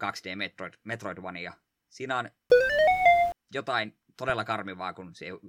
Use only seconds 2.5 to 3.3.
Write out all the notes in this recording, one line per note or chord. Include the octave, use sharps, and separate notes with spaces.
B4
C5
D5
D#5
F#5
F5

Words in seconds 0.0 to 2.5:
2D Metroid, Metroidvania. Siinä on